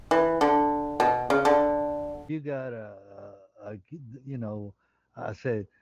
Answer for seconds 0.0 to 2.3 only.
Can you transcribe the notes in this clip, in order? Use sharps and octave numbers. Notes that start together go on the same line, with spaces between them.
E3
D3
B2
C#3
D3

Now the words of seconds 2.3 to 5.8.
you got a, a, a you know, I said